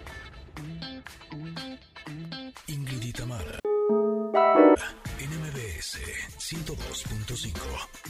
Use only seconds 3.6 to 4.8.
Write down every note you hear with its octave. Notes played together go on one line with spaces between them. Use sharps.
G#4
A3
G4 D#5 E5 F#5 B5 E6
D4 D#4 F#4 A#4 B4 D5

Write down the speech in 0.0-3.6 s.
Ingrid y